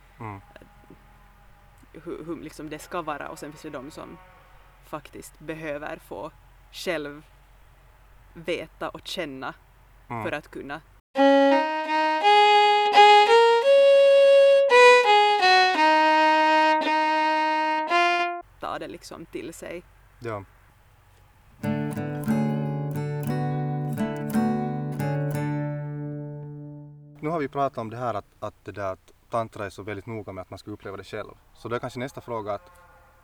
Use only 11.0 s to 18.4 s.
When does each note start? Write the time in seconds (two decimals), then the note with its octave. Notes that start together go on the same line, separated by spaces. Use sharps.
11.16 C#4
11.51 D#4
11.87 D#4
12.23 G#4
12.93 G#4
13.28 A#4
13.64 C#5
14.70 B4
15.05 G#4
15.41 F#4
15.76 D#4
16.83 D#4
17.89 F4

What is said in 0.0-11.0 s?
Mm. hur, hur liksom det ska vara och sen finns det de som faktiskt behöver få själv veta och känna Mm. för att kunna